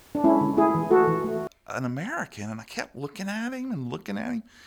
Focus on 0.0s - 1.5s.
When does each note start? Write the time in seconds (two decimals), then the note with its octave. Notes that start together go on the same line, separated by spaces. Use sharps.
0.15 D4
0.24 G#3 C#4 E4
0.41 D3
0.57 A3 E4 G#4
0.75 E3
0.91 A3 F#4 A4
1.08 E3
1.24 A3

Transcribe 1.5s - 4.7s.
an American. And I kept looking at him and looking at him.